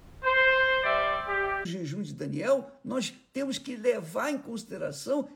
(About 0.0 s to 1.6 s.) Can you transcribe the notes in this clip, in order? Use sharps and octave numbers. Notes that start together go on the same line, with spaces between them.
C5
G3 D5 E5
G4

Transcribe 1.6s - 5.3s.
jejum de Daniel, nós temos que levar em consideração